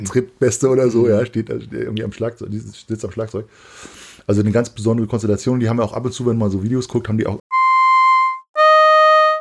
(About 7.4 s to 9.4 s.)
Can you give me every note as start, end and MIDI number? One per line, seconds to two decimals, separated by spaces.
7.53 8.35 84
8.58 9.36 75